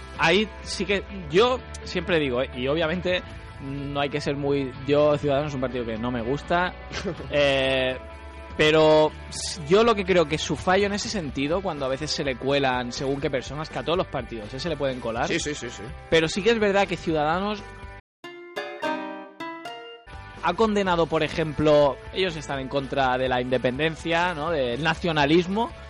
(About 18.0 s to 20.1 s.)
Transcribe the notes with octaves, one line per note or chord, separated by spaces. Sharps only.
F4
F4 G#4 D5 F#5
G3 C4 D#4 D5 A#5
E4
A#4 F5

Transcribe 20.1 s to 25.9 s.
ha condenado, por ejemplo, ellos están en contra de la independencia, ¿no? del nacionalismo,